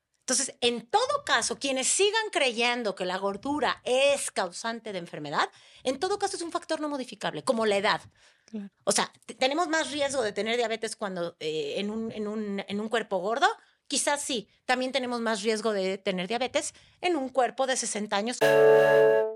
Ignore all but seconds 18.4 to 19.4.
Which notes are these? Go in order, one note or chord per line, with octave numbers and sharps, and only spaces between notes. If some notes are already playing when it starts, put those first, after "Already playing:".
D3 A3 C#5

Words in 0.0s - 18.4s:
Entonces, en todo caso, quienes sigan creyendo que la gordura es causante de enfermedad, en todo caso es un factor no modificable, como la edad. O sea, tenemos más riesgo de tener diabetes cuando eh, en, un, en, un, en un cuerpo gordo. Quizás sí, también tenemos más riesgo de tener diabetes en un cuerpo de 60 años